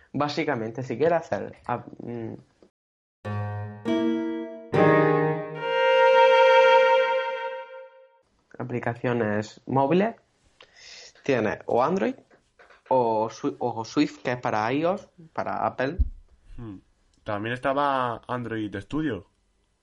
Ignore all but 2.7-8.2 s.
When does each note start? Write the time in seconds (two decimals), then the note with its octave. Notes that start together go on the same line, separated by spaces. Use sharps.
3.25 G#2
3.85 A#3 E4
4.74 D#3 D4 G4 G#4 A#4
5.60 A#4 C5